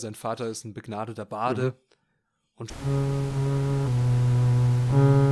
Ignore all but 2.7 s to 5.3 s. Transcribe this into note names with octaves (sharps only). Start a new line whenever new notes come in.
C#3
C#3
B2
C#3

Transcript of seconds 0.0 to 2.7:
Sein Vater ist ein begnadeter Bade mhm. und